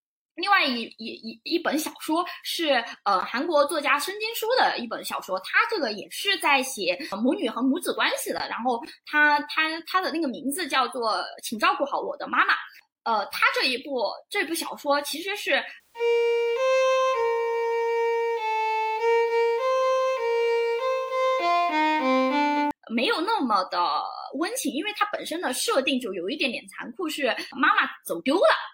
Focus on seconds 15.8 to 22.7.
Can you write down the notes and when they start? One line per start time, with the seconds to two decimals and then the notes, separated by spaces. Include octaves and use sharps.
15.98 A#4
16.58 C5
17.18 A#4
18.39 A4
19.00 A#4
19.30 A#4
19.60 C5
20.20 A#4
20.81 C5
21.10 C5
21.41 F4
21.71 D#4
22.02 C4
22.32 D4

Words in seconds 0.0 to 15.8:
另外一一一一本小说是呃韩国作家申金书的一本小说，他这个也是在写母女和母子关系的。然后他他他的那个名字叫做《请照顾好我的妈妈》。呃，他这一部这部小说其实是